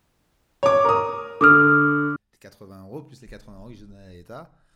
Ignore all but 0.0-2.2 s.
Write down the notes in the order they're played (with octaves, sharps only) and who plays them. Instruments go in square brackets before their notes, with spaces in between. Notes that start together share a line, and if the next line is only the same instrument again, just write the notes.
[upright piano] C#5 D6
A#4 D#6
[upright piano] D3 [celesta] D6 D#6 F6